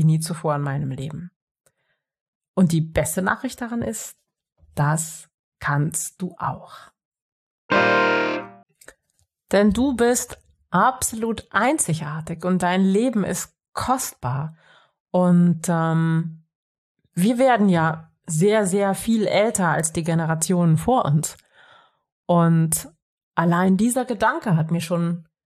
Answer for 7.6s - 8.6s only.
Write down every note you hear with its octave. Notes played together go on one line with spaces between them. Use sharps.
A#2 G3 D#4 F4 A#4 C5